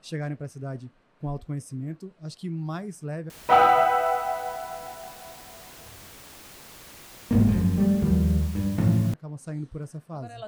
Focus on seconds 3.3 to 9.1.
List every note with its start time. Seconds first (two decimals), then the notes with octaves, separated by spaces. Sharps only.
3.49 B4 E5 F#5 G5 D#6 E6
7.31 F#1 G#2 A#3
7.48 F#2 F3
7.78 G3 A3
8.02 D#2 F3 G3
8.55 G2
8.78 A2 C#3 E3 F3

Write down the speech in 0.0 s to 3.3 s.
chegarem para essa idade com autoconhecimento, acho que mais leve